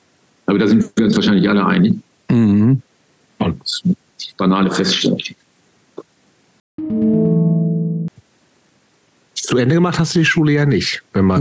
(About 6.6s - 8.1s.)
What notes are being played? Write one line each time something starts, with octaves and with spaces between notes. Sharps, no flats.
D#4
A3
A3
E3
F#3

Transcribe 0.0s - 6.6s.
Aber da sind wir uns wahrscheinlich alle einig. Mhm. Und banale Feststellung.